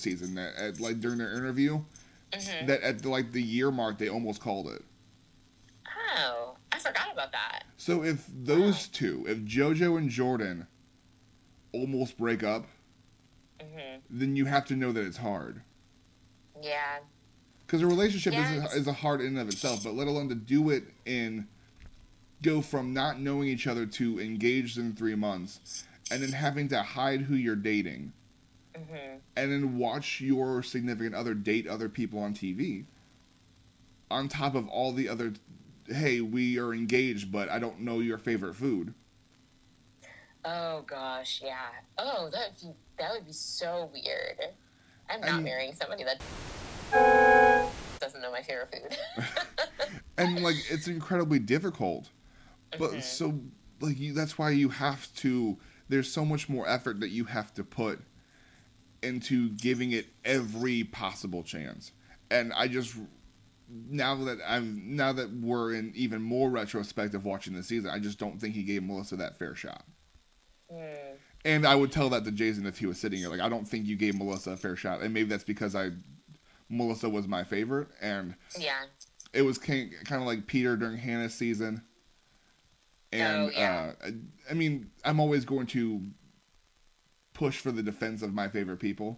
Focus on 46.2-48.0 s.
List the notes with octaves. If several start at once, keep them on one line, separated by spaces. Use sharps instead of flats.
B3 C4 A4 F#5 G#5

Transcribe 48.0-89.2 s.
doesn't know my favorite food. and like it's incredibly difficult but Mhm. so like you, that's why you have to there's so much more effort that you have to put into giving it every possible chance and i just now that i'm now that we're in even more retrospective watching the season i just don't think he gave melissa that fair shot Hmm. and i would tell that to jason if he was sitting here like i don't think you gave melissa a fair shot and maybe that's because i melissa was my favorite and Yeah. it was kind of like Peter during Hannah's season. And Oh, yeah. uh, I mean, I'm always going to push for the defense of my favorite people.